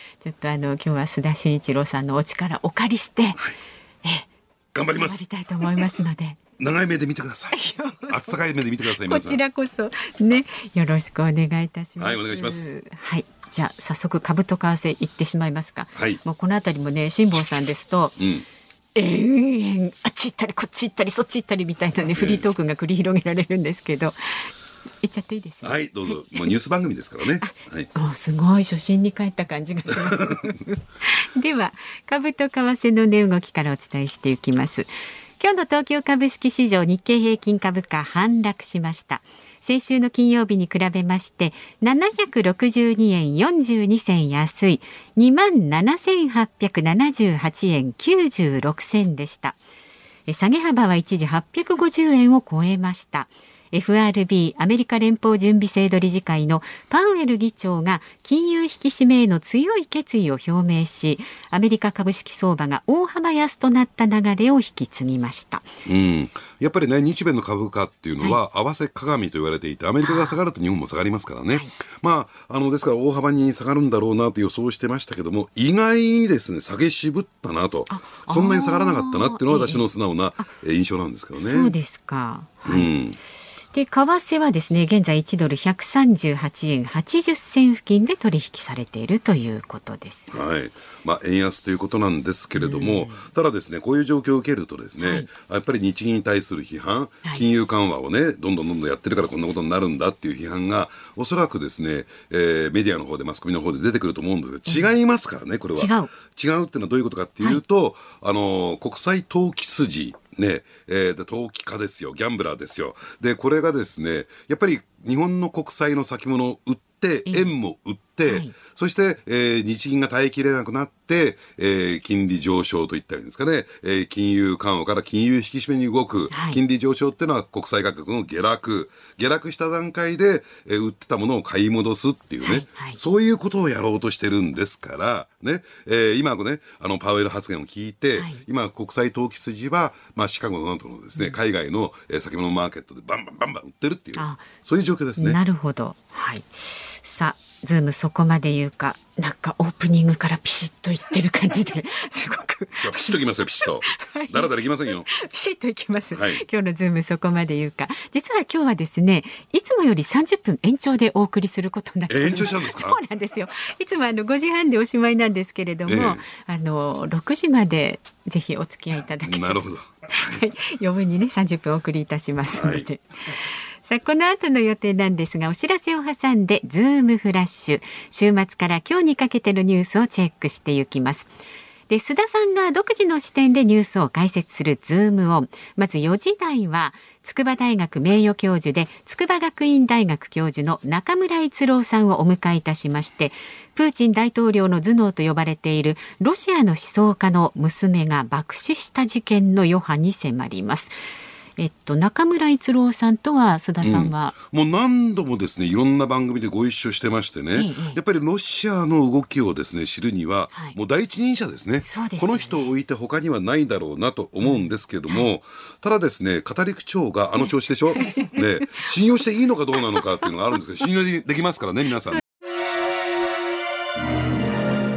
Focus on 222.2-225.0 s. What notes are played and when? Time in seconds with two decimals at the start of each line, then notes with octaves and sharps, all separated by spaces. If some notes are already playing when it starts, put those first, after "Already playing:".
222.40 F4 C#5 E5 F#5 A#5 D6
223.43 D5 F5 C6 D6 F#6
223.94 D#2 B2 A3 D#4 F5 B5
224.28 C3 F3 G#3 A#4 D5 F6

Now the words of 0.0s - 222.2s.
ちょっとあの今日は須田慎一郎さんのお力お借りして、はい、え頑張ります。たいと思いますので。長い目で見てください。温かい目で見てください。こちらこそね、よろしくお願いいたします。はい、お願いします。はい。じゃあ早速株と為替行ってしまいますか。はい。もうこのあたりもね、辛坊さんですと。うん。延々あっち行ったりこっち行ったりそっち行ったりみたいなねフリートークが繰り広げられるんですけど。言っちゃっていいですはい、どうぞ。もうニュース番組ですからね。はい。おすごい初心に帰った感じがします。では株と為替の値動きからお伝えしていきます。今日の東京株式市場日経平均株価反落しました。先週の金曜日に比べまして 762円42銭安い 2万7878円96銭でした。下げ幅は一時850円を超えました。FRB アメリカ連邦準備制度理事会のパウエル議長が金融引き締めへの強い決意を表明し アメリカ株式相場が大幅安となった流れを引き継ぎました、うん、やっぱりね日米の株価っていうのは、はい、合わせ鏡と言われていてアメリカが下がると日本も下がりますからね、はい、まああのですから大幅に下がるんだろうなと予想してましたけども意外にですね下げ渋ったなと。そんなに下がらなかったなっていうのは私の素直な印象なんですけどね。そうですか、はい、うん で為替はですね現在1ドル138円80銭付近で取引されているということです。はい。まあ円安ということなんですけれども、ただですねこういう状況を受けるとですね、はい、やっぱり日銀に対する批判、金融緩和をねどんどんどんどんやってるからこんなことになるんだっていう批判がおそらくですね、えー、メディアの方でマスコミの方で出てくると思うんですが違いますからねこれは。違う。違うっていうのはどういうことかっていうと、はい、あの国際投機筋ね、えー、で投機家ですよ、ギャンブラーですよ。で、これがですね、やっぱり日本の国債の先物を売って、円も売って、はい。そして、えー日銀が耐えきれなくなって、えー金利上昇といったらいいんですかね、えー金融緩和から金融引き締めに動く、はい。金利上昇っていうのは国債価格の下落、下落した段階で、えー売ってたものを買い戻すっていうね、はいはい。そういうことをやろうとしてるんですから、ね、えー今のね、あの、パウエル発言を聞いて、はい。今、国際投機筋は、まあ、シカゴなどのですね、海外の、えー先物マーケットでバンバンバンバン売ってるっていうあ、そういう状況ですね。なるほど。はい。さあ、ズームそこまで言うか、なんかオープニングからピシッといってる感じで、 すごく。今日はピシッときますよ、ピシッと。だらだらいきませんよ。ピシッといきます、はい今日のズームそこまで言うか。実は今日はですね、いつもより30分延長でお送りすることになって延長したんですか？そうなんですよ。いつもあの5時半でおしまいなんですけれども、ええ あの6時までぜひお付き合いいただけなるほど。は い、余分にね30分お送りいたしますので。さあこの後の予定なんですがお知らせを挟んでズームフラッシュ週末から今日にかけてのニュースをチェックしていきます。で須田さんが独自の視点でニュースを解説するズームオンまず4時台は 筑波大学名誉教授で筑波学院大学教授の中村逸郎さんをお迎えいたしましてプーチン大統領の頭脳と呼ばれているロシアの思想家の娘が爆死した事件の余波に迫ります。えっと、中村逸郎さんとは須田さんは、もう何度もですね、いろんな番組でご一緒してましてね、ええやっぱりロシアの動きをですね、知るには、はい。もう第一人者ですね。ねこの人を置いて他にはないだろうなと思うんですけれども、ただですね、語り口調があの調子でしょ、 ね、信用していいのかどうなのかっていうのがあるんですけど、信用できますからね、皆さんね。